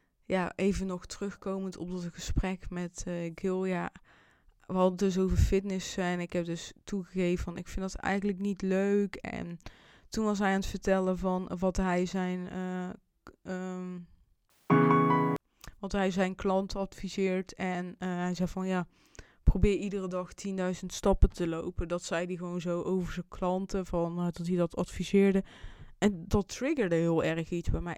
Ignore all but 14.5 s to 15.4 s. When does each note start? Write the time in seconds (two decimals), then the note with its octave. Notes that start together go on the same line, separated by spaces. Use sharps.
14.70 C#3 E3 B3 C#6
14.91 C#6
15.10 B5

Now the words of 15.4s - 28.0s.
want hij zijn klant adviseert en uh, hij zei van ja, probeer iedere dag 10.000 stappen te lopen. Dat zei hij gewoon zo over zijn klanten, van, uh, dat hij dat adviseerde. En dat triggerde heel erg iets bij mij.